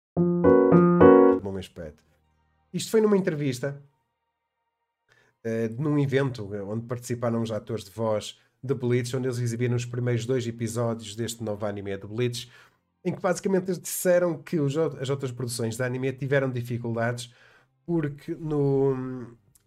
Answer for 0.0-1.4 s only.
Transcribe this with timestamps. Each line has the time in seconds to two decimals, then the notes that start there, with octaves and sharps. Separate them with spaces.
0.17 F3
0.44 A#3 C#4 F#4 B4
0.72 F3
1.00 A#3 C#4 F#4 B4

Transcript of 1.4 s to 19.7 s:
bom aspecto. Isto foi numa entrevista, uh, num evento onde participaram os atores de voz de Bleach, onde eles exibiram os primeiros dois episódios deste novo anime de Bleach, em que basicamente eles disseram que os, as outras produções de anime tiveram dificuldades porque no,